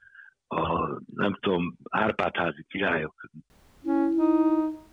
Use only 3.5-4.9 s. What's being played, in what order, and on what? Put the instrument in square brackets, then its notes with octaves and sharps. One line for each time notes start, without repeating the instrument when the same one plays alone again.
[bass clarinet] C#4 [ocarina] E4
[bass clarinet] D#4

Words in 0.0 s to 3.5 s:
a nem tudom, Árpádházi királyok